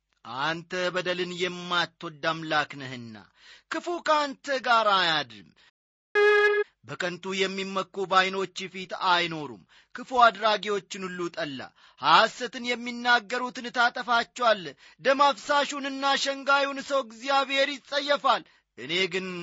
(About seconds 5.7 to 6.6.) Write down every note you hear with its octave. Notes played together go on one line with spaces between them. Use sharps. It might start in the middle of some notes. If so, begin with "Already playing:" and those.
G#4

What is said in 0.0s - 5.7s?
አንተ በደልን የማትወድ አምላክ ነህና ክፉ ከአንተ ጋር አያድርም።